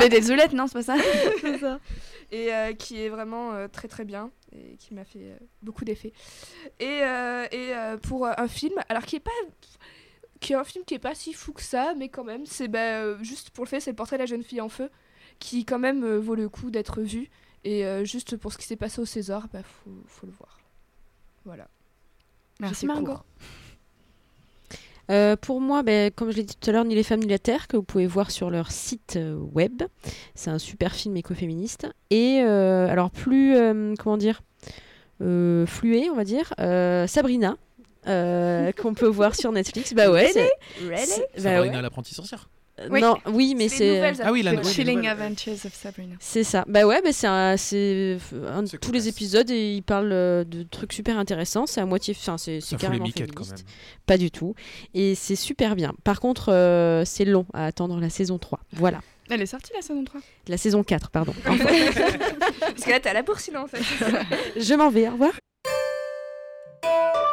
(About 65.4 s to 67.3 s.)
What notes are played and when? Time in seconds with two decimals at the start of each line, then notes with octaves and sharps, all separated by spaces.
65.65 C5 D5 A5
66.83 E4 B4
67.14 D5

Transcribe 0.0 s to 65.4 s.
BD de Zoulette, non C'est pas ça? C'est ça. Et euh, qui est vraiment euh, très très bien et qui m'a fait euh, beaucoup d'effets. Et, et pour un film, alors qui est pas qui est un film qui est pas si fou que ça, mais quand même, c'est bah, juste pour le fait, c'est le portrait de la jeune fille en feu, qui quand même euh, vaut le coup d'être vu. Et euh, juste pour ce qui s'est passé au César, bah faut, faut le voir. Voilà. Merci Margot. Euh, pour moi, ben, comme je l'ai dit tout à l'heure, Ni les femmes ni la terre, que vous pouvez voir sur leur site euh, web. C'est un super film écoféministe. Et euh, alors plus, euh, comment dire, flué, on va dire, Sabrina, qu'on peut voir sur Netflix. Bah ouais, c'est- c'est- bah Sabrina ouais. l'apprentie sorcière. Euh, Oui. Non, oui, mais C'est Ah oui, la The nouvelle- Chilling Adventures of Sabrina. C'est ça. Bah ouais, bah c'est un, c'est un tous les épisodes et il parle euh, de trucs super intéressants. C'est à moitié, enfin c'est carrément quand même. Pas du tout. Et c'est super bien. Par contre, euh, c'est long à attendre la saison 3. Voilà. Elle est sortie la saison 3 La saison 4, pardon. Parce que là, t'es à la bourse, en fait. Je m'en vais, au revoir.